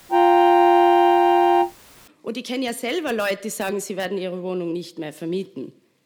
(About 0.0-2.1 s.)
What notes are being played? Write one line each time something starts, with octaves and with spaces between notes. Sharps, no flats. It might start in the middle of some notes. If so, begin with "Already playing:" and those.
F4 G5 A#5